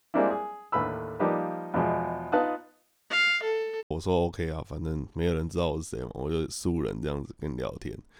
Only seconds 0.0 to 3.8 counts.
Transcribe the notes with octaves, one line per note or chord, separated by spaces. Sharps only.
G3 G#3 A#3 C4 D4 E4
G#4
D#2 A2 D3 B4 B5 E6
F3 G3 A#3 D#4 G4 B4
E2 B2 F3 G#3
B3 D#4 F4 A5 D#6 F#6
F5
A4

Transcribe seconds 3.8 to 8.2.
我说 OK 啊，反正没有人知道我是谁嘛，我就素人这样子跟你聊天。